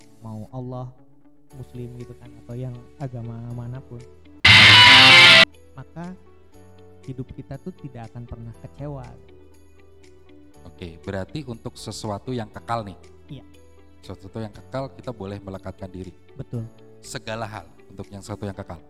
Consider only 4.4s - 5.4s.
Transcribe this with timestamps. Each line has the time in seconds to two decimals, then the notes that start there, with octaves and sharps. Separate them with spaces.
4.46 F#2 A2
4.59 G#2
4.74 B4
4.87 C3
5.09 F3
5.25 G3 E5